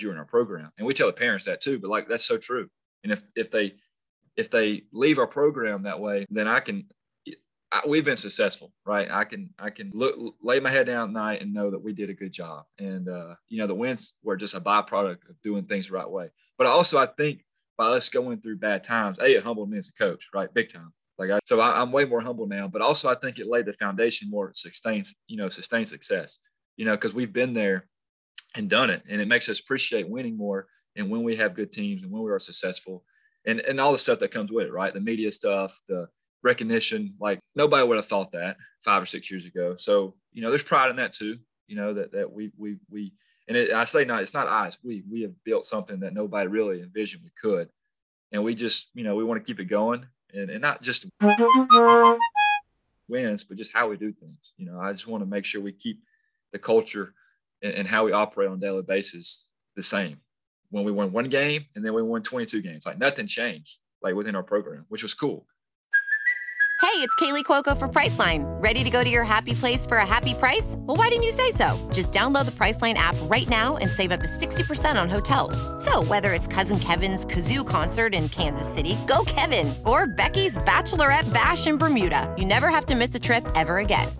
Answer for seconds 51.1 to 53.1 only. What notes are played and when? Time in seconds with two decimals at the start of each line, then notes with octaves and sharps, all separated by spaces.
51.20 G#3
51.26 G#5
51.37 A#3
51.48 C6
51.53 C4
51.70 A#3 D#6
51.87 C6
52.03 C6
52.20 A#5
52.35 G#5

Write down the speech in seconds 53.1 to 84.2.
wins, but just how we do things. You know, I just want to make sure we keep the culture and, and how we operate on a daily basis the same. When we won one game and then we won 22 games, like nothing changed like within our program, which was cool. Hey, it's Kaley Cuoco for Priceline. Ready to go to your happy place for a happy price? Well, why didn't you say so? Just download the Priceline app right now and save up to 60% on hotels. So, whether it's Cousin Kevin's Kazoo concert in Kansas City, go Kevin, or Becky's Bachelorette Bash in Bermuda, you never have to miss a trip ever again.